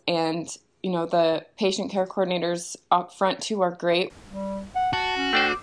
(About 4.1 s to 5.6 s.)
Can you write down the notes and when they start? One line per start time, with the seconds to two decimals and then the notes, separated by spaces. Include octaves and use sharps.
4.29 G3
4.75 F#5
4.93 F#4 A5
5.17 C#4
5.33 A3 D4 C5 G5
5.48 D6